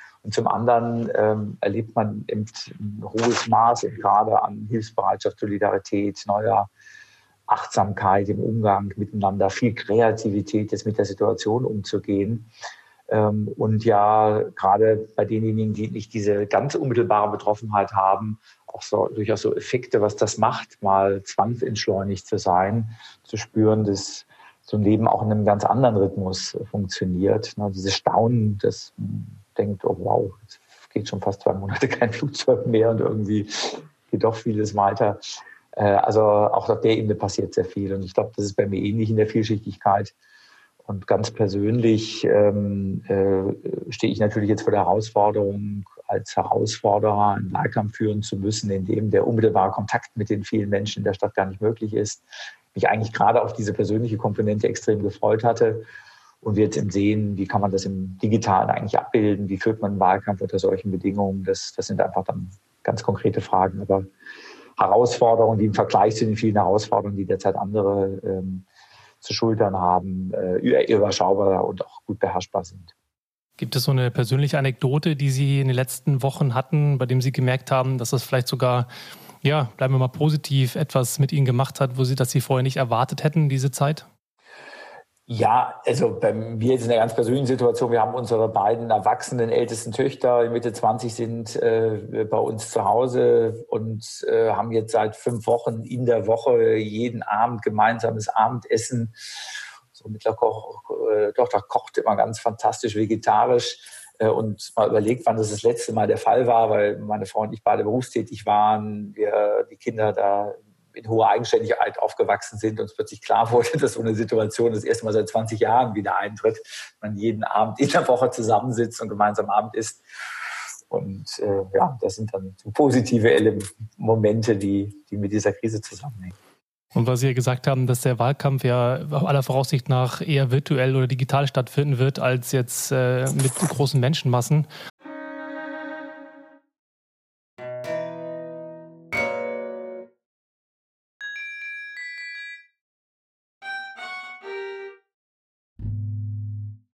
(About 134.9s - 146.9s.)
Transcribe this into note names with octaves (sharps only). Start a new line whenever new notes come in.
C#4 D#4
B2
E3 D#4 B4
A#2 F#3 G#3 A#3 B4 C#7
G#6
D7
D7
B6
B6
G#6
G5
F#5 C#6
G4 A#4
G#2 B2